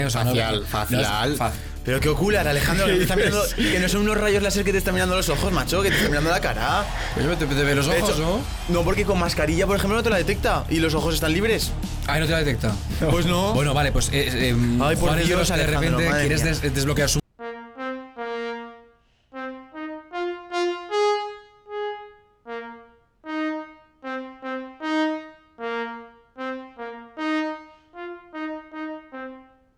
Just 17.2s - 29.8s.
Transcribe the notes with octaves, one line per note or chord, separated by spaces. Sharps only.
A#3
C4
A#3
C4
D#4
F4
F4
G#4
G#4
A#3
D#4
C4
C4
D#4
A#3
C4
A#3
D#4
F4
D#4
D#4
C4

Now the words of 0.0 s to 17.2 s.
O sea, no- Facial, no es facial. Pero qué ocular, Alejandro, que, te está mirando- que no son unos rayos láser que te están mirando los ojos, macho, que te están mirando la cara. Pues te, te ve los De ojos, hecho, ¿no? No, porque con mascarilla, por ejemplo, no te la detecta y los ojos están libres. Ah, no te la detecta. Pues no. Bueno, vale, pues eh, eh, Ay, por Dios, que de repente quieres des- desbloquear su